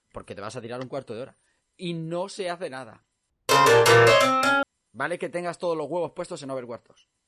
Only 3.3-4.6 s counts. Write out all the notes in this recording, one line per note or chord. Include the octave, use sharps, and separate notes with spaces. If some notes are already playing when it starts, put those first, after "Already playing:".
C#3 C5
A#2 G#3 D4 G4
A#2 E3 G3 A#3
C5 C#5 D#5 E5
C4
C#4